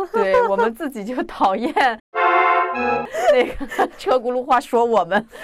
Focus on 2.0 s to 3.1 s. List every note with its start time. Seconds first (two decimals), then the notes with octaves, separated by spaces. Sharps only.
2.15 F4 F#4 A4 C5 F5
2.74 D#2 B3 G#5 E6